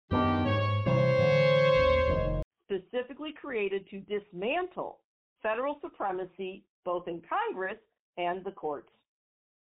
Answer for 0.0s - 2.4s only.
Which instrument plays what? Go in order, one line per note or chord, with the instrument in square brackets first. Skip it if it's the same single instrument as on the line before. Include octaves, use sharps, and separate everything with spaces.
[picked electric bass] F#2 B3 D4 [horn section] D#3 G4
[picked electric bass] G#2 [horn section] C#5
[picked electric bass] C3 E3 G3 [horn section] C5 C#5
[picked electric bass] A2 D3 E3
A1 D#2
F1 B2 D#3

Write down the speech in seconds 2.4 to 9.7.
specifically created to dismantle federal supremacy both in Congress and the courts.